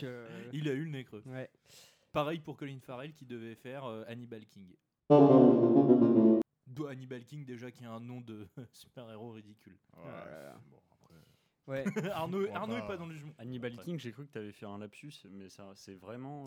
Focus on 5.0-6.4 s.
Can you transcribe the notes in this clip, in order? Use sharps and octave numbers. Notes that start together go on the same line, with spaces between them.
D3
C#3
C3
B2
A#2
A#2
C#3
B2
A#2
A2